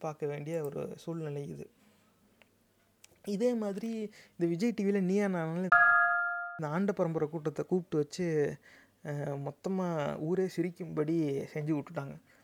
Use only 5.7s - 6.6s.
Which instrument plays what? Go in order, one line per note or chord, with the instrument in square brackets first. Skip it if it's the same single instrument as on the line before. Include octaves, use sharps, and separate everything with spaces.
[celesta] F5 D#6 F6 G#6